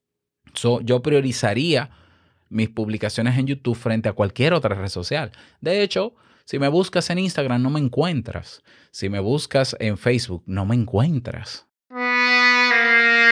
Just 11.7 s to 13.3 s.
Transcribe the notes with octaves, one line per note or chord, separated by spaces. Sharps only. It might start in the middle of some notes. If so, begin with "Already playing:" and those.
B3
A#3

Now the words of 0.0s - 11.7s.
yo priorizaría mis publicaciones en YouTube frente a cualquier otra red social. De hecho, si me buscas en Instagram no me encuentras. Si me buscas en Facebook no me encuentras.